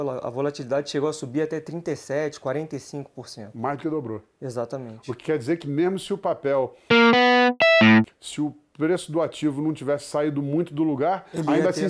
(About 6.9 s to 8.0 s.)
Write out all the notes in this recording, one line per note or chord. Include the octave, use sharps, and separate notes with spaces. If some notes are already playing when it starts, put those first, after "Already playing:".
A#3
B3
E5
A2